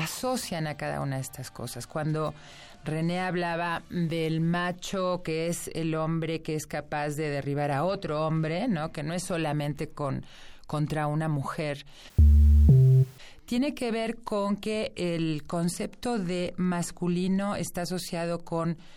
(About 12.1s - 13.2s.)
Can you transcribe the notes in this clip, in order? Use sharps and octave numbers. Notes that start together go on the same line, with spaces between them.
D2
C3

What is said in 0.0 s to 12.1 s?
asocian a cada una de estas cosas. Cuando René hablaba del macho que es el hombre que es capaz de derribar a otro hombre, ¿no? Que no es solamente con contra una mujer.